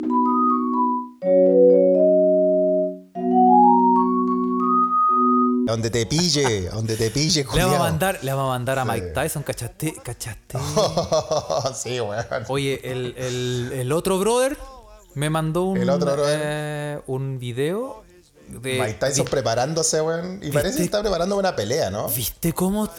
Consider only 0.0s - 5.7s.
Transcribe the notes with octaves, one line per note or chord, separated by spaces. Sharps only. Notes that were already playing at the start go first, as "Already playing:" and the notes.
Already playing: B3 D#4 F#4
B5
D#6
C#6
B5
F#3 C#4 F#4 C#5
B4
C#5
D#5
F#3 B3 F#4 F5
F#5
G#5
A#5
A#5
C#6
C#6
C#6
D#6
D#6
B3 F#4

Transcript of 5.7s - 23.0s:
donde te pille, donde te pille, Le vamos a culiado. mandar, le vamos a mandar a Mike Tyson, cachaste, cachaste. sí, weón. Oye, el, el, el otro brother me mandó un, El otro brother. eh, un video de. Mike Tyson vi- preparándose, weón. Y parece que está preparando una pelea, ¿no? ¿Viste cómo?